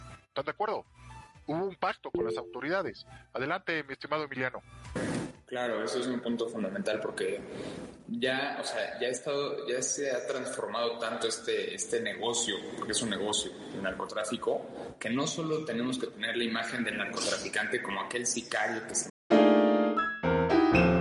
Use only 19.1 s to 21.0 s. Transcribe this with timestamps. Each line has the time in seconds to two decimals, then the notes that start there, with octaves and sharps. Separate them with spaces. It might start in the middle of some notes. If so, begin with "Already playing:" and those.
19.30 A3 A#3 D4 D#4 F4 G#4
19.97 E6 G#6
20.23 E2 C4 A#4
20.49 D#4 E4 F#4 G4
20.71 D#1 A#2 F3 C4 D#7 E7